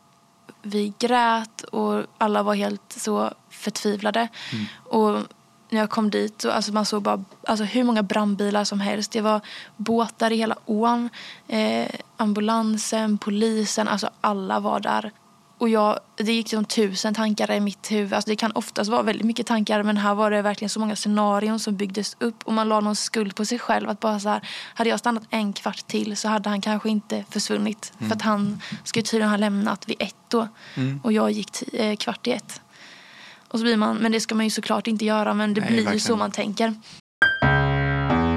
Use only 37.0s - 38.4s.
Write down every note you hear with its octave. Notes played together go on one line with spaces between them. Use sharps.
G6
C#2
E2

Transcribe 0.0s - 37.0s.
vi grät och alla var helt så förtvivlade. Och när jag kom dit så alltså man såg bara alltså hur många brandbilar som helst. Det var båtar i hela ån. Eh, ambulansen, polisen, alltså alla var där. Och jag, det gick som tusen tankar i mitt huvud. Alltså det kan oftast vara väldigt mycket tankar men här var det verkligen så många scenarion som byggdes upp och man la någon skuld på sig själv. Att bara så här, hade jag stannat en kvart till så hade han kanske inte försvunnit. Mm. För att han skulle tydligen ha lämnat vid ett då. Mm. Och jag gick eh, kvart i ett. Och så blir man, men det ska man ju såklart inte göra men det Nej, blir ju så man tänker.